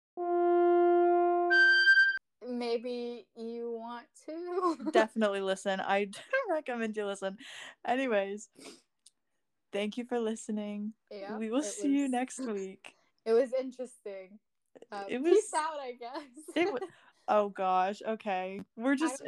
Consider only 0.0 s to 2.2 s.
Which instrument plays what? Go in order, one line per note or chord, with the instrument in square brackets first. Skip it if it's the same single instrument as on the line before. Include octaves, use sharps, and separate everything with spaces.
[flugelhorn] F4
[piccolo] G6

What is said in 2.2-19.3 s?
maybe you want to. Definitely listen. I recommend you listen. Anyways, thank you for listening. yeah, we will see you next week. It was interesting. Um, It Peace was- out, I guess. It wa- Oh gosh, okay. We're just know-